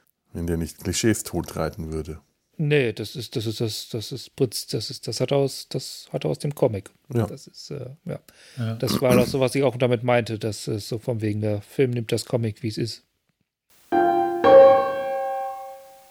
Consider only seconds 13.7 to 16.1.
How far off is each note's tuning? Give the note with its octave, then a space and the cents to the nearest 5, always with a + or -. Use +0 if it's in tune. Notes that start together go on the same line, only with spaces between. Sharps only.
F4 -15 G5 +0
C#5 -40 G5 +0 C#6 +0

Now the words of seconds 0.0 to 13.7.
wenn der nicht Klischees totreiten würde. Nee, das ist, das ist, das, das ist Pritz, das ist, das hat er aus, das hat er aus dem Comic. Ja. Das ist, äh, ja. Ja. Das war auch so, was ich auch damit meinte, dass es so von wegen der Film nimmt das Comic, wie es ist.